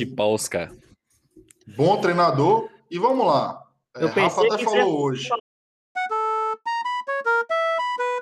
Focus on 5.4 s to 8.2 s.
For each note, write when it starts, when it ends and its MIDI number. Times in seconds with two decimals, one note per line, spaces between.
5.96 6.05 78
6.11 6.53 69
6.66 6.81 82
6.85 7.00 83
7.08 7.20 73
7.26 7.41 70
7.50 7.78 76
7.79 7.96 83
7.99 8.18 71